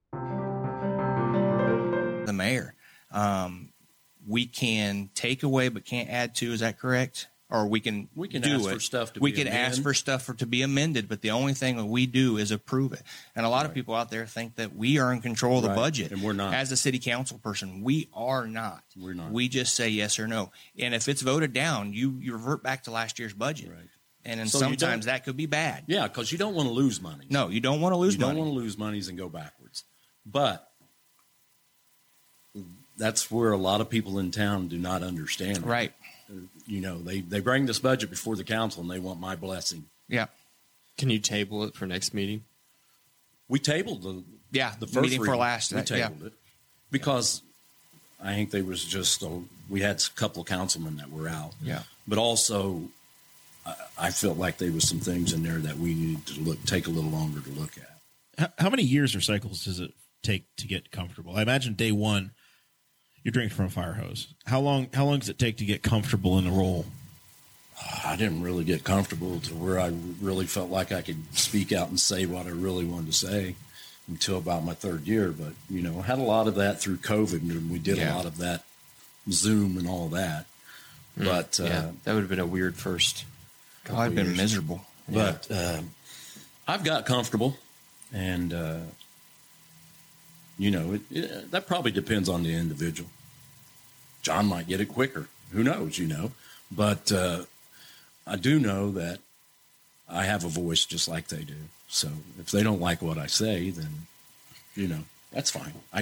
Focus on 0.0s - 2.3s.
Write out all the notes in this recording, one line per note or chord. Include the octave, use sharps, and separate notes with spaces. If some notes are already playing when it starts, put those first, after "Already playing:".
C3 F4
G3
G4
C3
C3
G3
C3
A#2
G3
A#2
C5
A#2 A#4
F3
C5
A#2